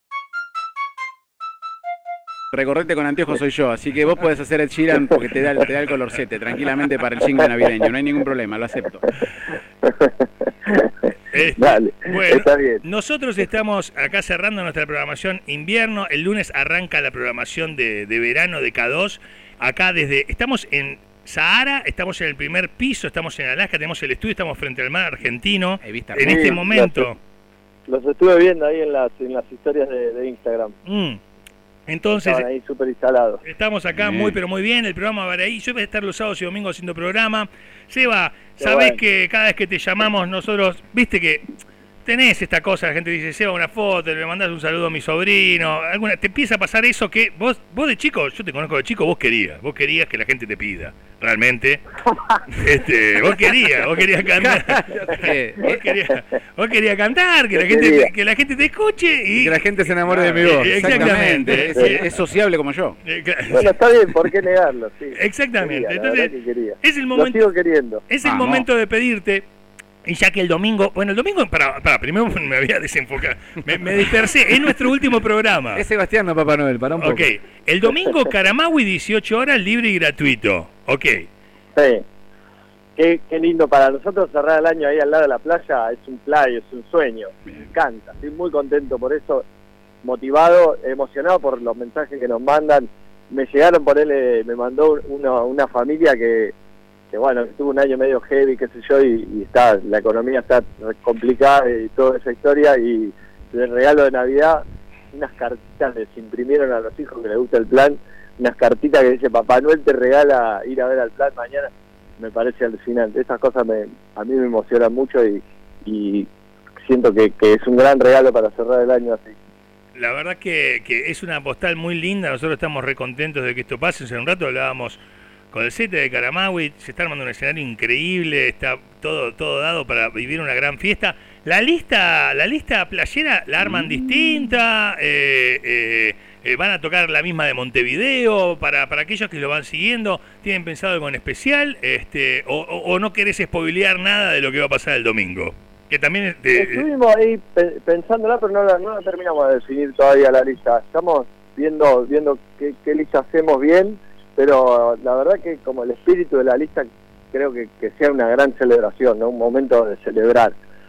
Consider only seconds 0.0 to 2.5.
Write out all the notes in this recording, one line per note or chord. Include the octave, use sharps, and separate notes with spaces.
C#6
F6
E6
C#6
C6
E6
E6
F5
F5
E6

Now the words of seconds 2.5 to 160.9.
recorrete con anteojos soy yo. Así que vos podés hacer el Sheeran porque te da, te da el colorcete tranquilamente para el jingle navideño. No hay ningún problema, lo acepto. Este, Dale, bueno, está bien. nosotros estamos acá cerrando nuestra programación invierno. El lunes arranca la programación de, de verano de K2. Acá desde. Estamos en Sahara, estamos en el primer piso, estamos en Alaska, tenemos el estudio, estamos frente al mar argentino. Hay vista En este momento. Los estuve viendo ahí en las, en las historias de, de Instagram. Mm. Entonces, Estaban ahí súper instalados. Estamos acá Bien. muy pero muy bien, el programa va a ir ahí. Yo voy a estar los sábados y domingos haciendo programa. Seba, sabés bueno. que cada vez que te llamamos nosotros, viste que tenés esta cosa, la gente dice, Seba, una foto, le mandás un saludo a mi sobrino, alguna, te empieza a pasar eso que vos, vos de chico, yo te conozco de chico, vos querías, vos querías que la gente te pida, realmente. este, vos querías, vos querías cantar. Eh, vos, querías, vos querías cantar, que la gente que la gente te escuche y, Y que la gente se enamore de mi Eh, voz. exactamente. Es, es sociable como yo. Eh, Bueno, está bien, ¿por qué negarlo? Sí. Exactamente. Quería, Entonces, que es el Lo momento sigo queriendo. Es el momento de pedirte, y ya que el domingo, bueno, el domingo, para, para primero me había desenfocado, me, me dispersé, es nuestro último programa. Es Sebastián, no Papá Noel, para un poco. Ok, el domingo Caramawi 18 horas, libre y gratuito. Ok, Sí. Qué, qué lindo para nosotros cerrar el año ahí al lado de la playa, es un play, es un sueño. Me encanta, estoy muy contento por eso, motivado, emocionado por los mensajes que nos mandan. Me llegaron por él, me mandó uno- una familia que, que, bueno, tuvo un año medio heavy, qué sé yo, y, está, la economía está complicada y toda esa historia, y de regalo de Navidad, unas cartitas les imprimieron a los hijos que les gusta el plan, unas cartitas que dice Papá Noel te regala ir a ver al plan mañana, me parece alucinante. Esas cosas me, a mí me emocionan mucho y, y siento que, que es un gran regalo para cerrar el año así. la verdad que, que es una postal muy linda, nosotros estamos recontentos de que esto pase, hace un rato hablábamos con el set de Caramawi, se está armando un escenario increíble, está todo, todo dado para vivir una gran fiesta. La lista, la lista playera la arman distinta, eh, eh, eh, van a tocar la misma de Montevideo, para, para aquellos que lo van siguiendo, tienen pensado algo en especial, este, o, o- o no querés spoilear nada de lo que va a pasar el domingo. Que también es de- Estuvimos ahí pe- pensándola, pero no la, no la terminamos de definir todavía la lista. Estamos viendo viendo qué, qué lista hacemos bien, pero la verdad que como el espíritu de la lista creo que, que sea una gran celebración, ¿no? un momento de celebrar.